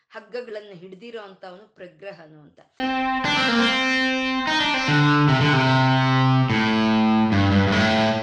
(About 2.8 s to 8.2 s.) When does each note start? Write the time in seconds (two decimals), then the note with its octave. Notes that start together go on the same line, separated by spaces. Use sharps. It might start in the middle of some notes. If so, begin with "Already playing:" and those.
Already playing: C4
3.25 D4
3.37 C4
3.48 A#3
3.59 C4
4.47 D#4
4.60 D4
4.74 C4
4.88 D3
5.28 C3
5.41 D3
5.53 C3
6.50 A2
7.32 G2
7.52 G2
7.68 G2
7.72 A2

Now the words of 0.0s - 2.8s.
ಹಗ್ಗಗಳನ್ನು ಹಿಡ್ದಿರೋ ಅಂತವನು ಪ್ರಗ್ರಹನು ಅಂತ.